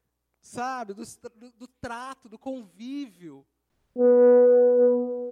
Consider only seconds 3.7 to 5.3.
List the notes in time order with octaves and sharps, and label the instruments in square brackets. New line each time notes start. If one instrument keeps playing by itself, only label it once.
[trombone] B3